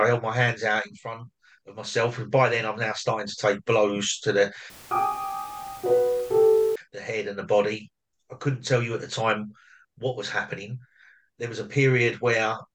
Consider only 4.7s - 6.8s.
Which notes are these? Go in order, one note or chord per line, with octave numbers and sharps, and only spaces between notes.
G5 G#5 D6 D#6
F#4 B4
G4 A4